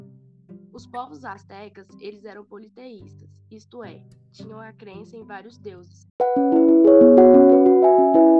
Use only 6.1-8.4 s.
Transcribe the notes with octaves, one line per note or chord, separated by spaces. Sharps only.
B4 F#5
C#4
E4 B4
E4
G#4 C#5
B3
F#4 C#5 F#5
C#4
F#4 B4 F#5
F#4
E5 G#5
C#4
E4 B4 E5 G#5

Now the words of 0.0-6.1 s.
Os povos astecas, eles eram politeístas, isto é, tinham a crença em vários deuses.